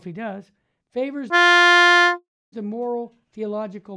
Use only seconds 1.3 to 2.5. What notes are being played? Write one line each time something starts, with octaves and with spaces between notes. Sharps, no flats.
F4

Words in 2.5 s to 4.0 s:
the moral theological